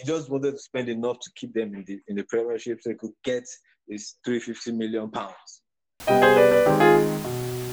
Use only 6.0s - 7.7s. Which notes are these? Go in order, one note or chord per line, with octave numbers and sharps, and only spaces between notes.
C3 G3 B3 D#5 G5
G#4 C5
B4 D5
B4 D5
D#3 G#3 C4 G4
F4 G#4
B2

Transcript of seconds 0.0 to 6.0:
He just wanted to spend enough to keep them in the in the Premiership, so he could get his three fifty million pounds.